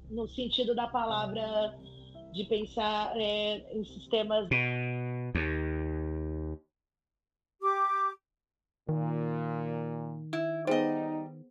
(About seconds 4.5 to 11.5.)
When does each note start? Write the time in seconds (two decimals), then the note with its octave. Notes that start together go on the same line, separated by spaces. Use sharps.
4.51 B2
5.35 D#2
7.61 G4 D6
8.89 A#2 D#3
10.33 E4
10.67 G3 B3 D#4 G#4 C5 D#5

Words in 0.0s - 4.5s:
no sentido da palavra de pensar é, em sistemas